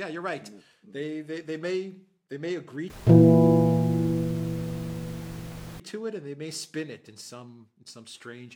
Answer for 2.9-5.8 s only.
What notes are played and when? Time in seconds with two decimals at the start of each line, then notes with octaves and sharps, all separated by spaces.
3.07 A#2 E3